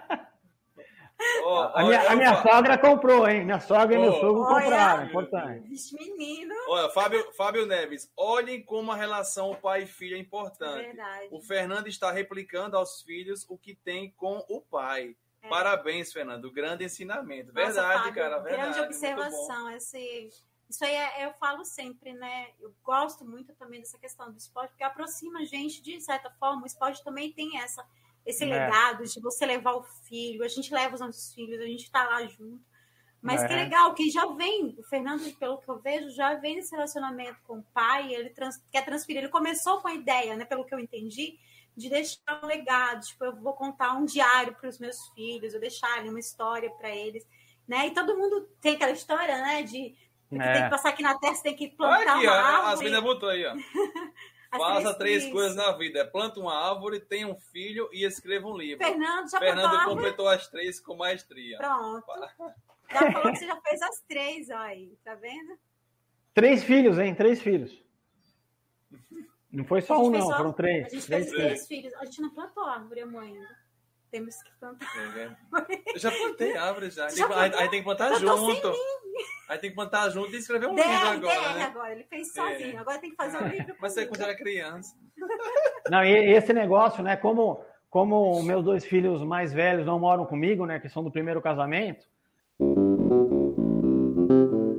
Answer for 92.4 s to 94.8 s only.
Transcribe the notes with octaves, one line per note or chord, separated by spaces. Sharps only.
C#2
G2
F#1
B2
C#2
A1
C2
F2
C3
A2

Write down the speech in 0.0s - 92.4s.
Oh, a, minha, a minha sogra comprou, hein? Minha sogra oh, e meu sogro olha, compraram, importante. Vixe, menino. Olha, Fábio, Fábio Neves, olhem como a relação pai e filho é importante. Verdade. O Fernando está replicando aos filhos o que tem com o pai. É. Parabéns, Fernando. Grande ensinamento. Nossa, verdade, Fábio, cara. Verdade. Grande observação. Esse isso aí é, eu falo sempre, né? Eu gosto muito também dessa questão do esporte, porque aproxima a gente, de certa forma, o esporte também tem essa, esse é. legado de você levar o filho, a gente leva os nossos filhos, a gente está lá junto. Mas é. que legal, que já vem, o Fernando, pelo que eu vejo, já vem nesse relacionamento com o pai, ele trans, quer transferir, ele começou com a ideia, né, pelo que eu entendi, de deixar um legado, tipo, eu vou contar um diário para os meus filhos, eu deixar ali uma história para eles, né? E todo mundo tem aquela história, né, de porque é. tem que passar aqui na terra, tem que plantar aqui, uma árvore. As meninas botou aí, ó. Faça três, três coisas na vida. Planta uma árvore, tenha um filho e escreva um livro. Fernando já Fernando completou as três com maestria. Pronto. Já falou que você já fez as três, ó aí. Tá vendo? Três filhos, hein? Três filhos. Não foi só um, não. Só... Foram três. A gente três fez três filhos. A gente não plantou árvore, mãe ainda. Temos que plantar. Eu já plantei árvore já. já aí, aí, tem que plantar junto. Aí tem que plantar junto e escrever um livro agora. Né? agora, ele fez sozinho. É. Agora tem que fazer um livro. Mas você quando era criança. Não, e esse negócio, né? Como, como meus dois filhos mais velhos não moram comigo, né? Que são do primeiro casamento,